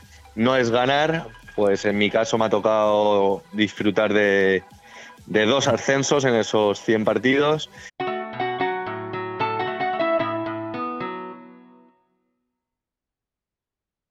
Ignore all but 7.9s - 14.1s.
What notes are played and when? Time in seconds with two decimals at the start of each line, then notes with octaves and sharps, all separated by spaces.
8.00 F#4 F#5
8.07 A3
8.33 B2
8.40 F#4 F#5
8.60 F#3 F#4 F#5
8.86 A2
9.13 F#3
9.39 A2 A4 A5
9.59 F#4 F#5
9.67 A3
9.80 F#4 F#5
9.93 A3
9.99 E4 E5
10.19 A2 E4 E5
10.46 A2
10.74 B3
11.00 F#3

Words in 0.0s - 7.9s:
no es ganar, pues en mi caso me ha tocado disfrutar de, de dos ascensos en esos 100 partidos,